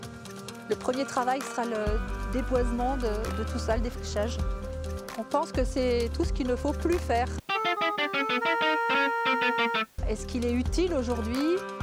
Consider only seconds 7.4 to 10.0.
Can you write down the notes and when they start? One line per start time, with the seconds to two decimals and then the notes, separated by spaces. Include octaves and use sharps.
7.50 G4
7.55 A4
7.65 F4
7.76 G#4
7.81 E4
7.98 D4 G4
8.14 C#4
8.19 A4
8.30 B3
8.41 E4 A#4
8.62 D#4
8.90 C4
8.95 C#4
9.26 C4
9.42 B3
9.59 A#3
9.75 A3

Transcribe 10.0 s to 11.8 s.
Est-ce qu'il est utile aujourd'hui